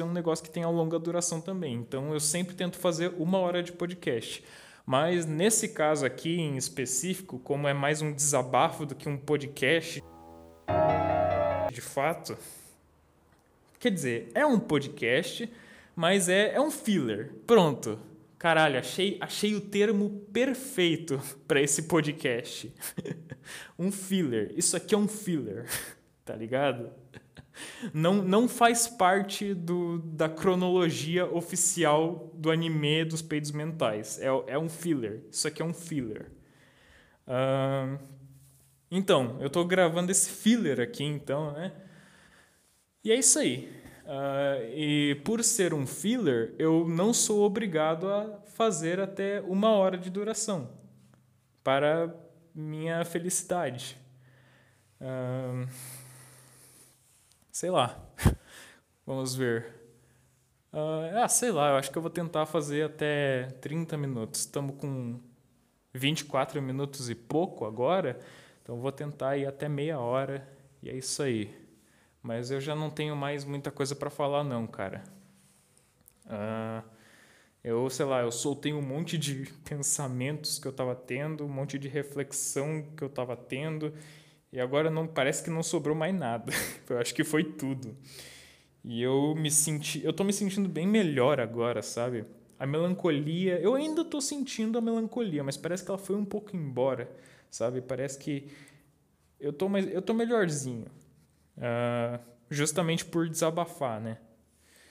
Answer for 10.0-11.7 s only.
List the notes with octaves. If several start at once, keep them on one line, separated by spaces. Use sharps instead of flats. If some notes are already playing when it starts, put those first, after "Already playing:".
Already playing: E2
F#2 D#3 F#3 D#5 F5
E5 F#5
D#5 F5
D5 E5
C#5 D#5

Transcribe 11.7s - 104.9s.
de fato, quer dizer, é um podcast, mas é, é um filler. Pronto. Caralho, achei, achei o termo perfeito para esse podcast. um filler. Isso aqui é um filler, tá ligado? Não, não faz parte do, da cronologia oficial do anime dos peidos mentais. É, é um filler. Isso aqui é um filler. Uh, então, eu estou gravando esse filler aqui, então, né? E é isso aí. Uh, e por ser um filler, eu não sou obrigado a fazer até uma hora de duração para minha felicidade. Uh, sei lá. Vamos ver. Uh, ah, sei lá, eu acho que eu vou tentar fazer até 30 minutos. Estamos com 24 minutos e pouco agora, então vou tentar ir até meia hora e é isso aí. Mas eu já não tenho mais muita coisa para falar não, cara. Uh, eu, sei lá, eu soltei um monte de pensamentos que eu estava tendo, um monte de reflexão que eu estava tendo, e agora não parece que não sobrou mais nada. eu acho que foi tudo. E eu me senti, eu tô me sentindo bem melhor agora, sabe? A melancolia, eu ainda tô sentindo a melancolia, mas parece que ela foi um pouco embora, sabe? Parece que eu tô, mais, eu tô melhorzinho. Uh, justamente por desabafar, né?